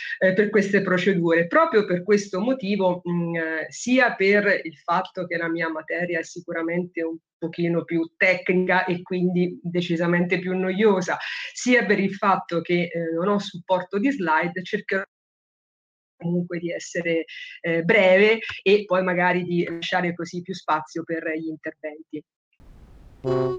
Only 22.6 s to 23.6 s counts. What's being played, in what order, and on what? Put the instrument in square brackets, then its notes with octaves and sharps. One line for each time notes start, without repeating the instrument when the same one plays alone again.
[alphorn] C3 [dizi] F#4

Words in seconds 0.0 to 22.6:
eh, per queste procedure. Proprio per questo motivo, mh, mm, eh, sia per il fatto che la mia materia è sicuramente un pochino più tecnica e quindi decisamente più noiosa, sia per il fatto che eh, non ho supporto di slide, cercherò comunque di essere eh, breve e poi magari di lasciare così più spazio per gli interventi.